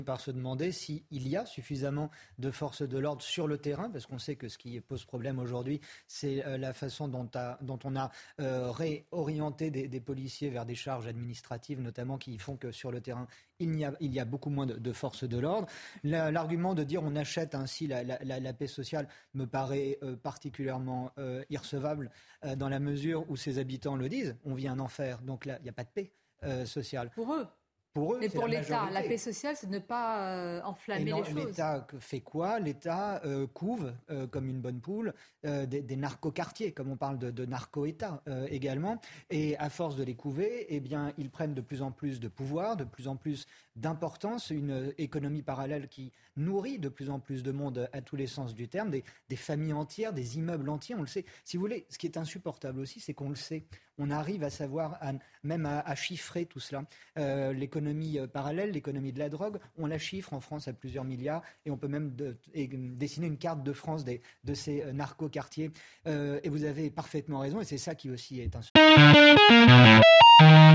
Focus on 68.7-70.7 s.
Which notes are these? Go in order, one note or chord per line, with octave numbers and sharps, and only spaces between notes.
D#4
D3
D4
G#4
A#3
B2
A2
E5
A#5
D#3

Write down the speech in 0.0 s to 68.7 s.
par se demander s'il y a suffisamment de forces de l'ordre sur le terrain, parce qu'on sait que ce qui pose problème aujourd'hui, c'est euh, la façon dont, dont on a euh, réorienté des, policiers vers des charges administratives, notamment qui font que sur le terrain, il y a, il y a beaucoup moins de, forces de l'ordre. L'argument de dire on achète ainsi la, paix sociale me paraît euh, particulièrement irrecevable dans la mesure où ses habitants le disent on vit un enfer. Donc là, il n'y a pas de paix euh, sociale. Pour eux pour eux, Mais pour l'État, la paix sociale, c'est de ne pas euh, enflammer non, les choses. L'État fait quoi? L'État euh, couve, euh, comme une bonne poule, euh, des, des narco-quartiers, comme on parle de, de narco-État euh, également. Et à force de les couver, eh bien, ils prennent de plus en plus de pouvoir, de plus en plus d'importance, une euh, économie parallèle qui nourrit de plus en plus de monde à tous les sens du terme, des, des familles entières, des immeubles entiers, on le sait. Si vous voulez, ce qui est insupportable aussi, c'est qu'on le sait. On arrive à savoir, à- même à, à chiffrer tout cela. Euh, l'économie euh, parallèle, l'économie de la drogue, on la chiffre en France à plusieurs milliards et on peut même de- et- dessiner une carte de France des, de ces euh, narco-quartiers. Euh, et vous avez parfaitement raison, et c'est ça qui aussi est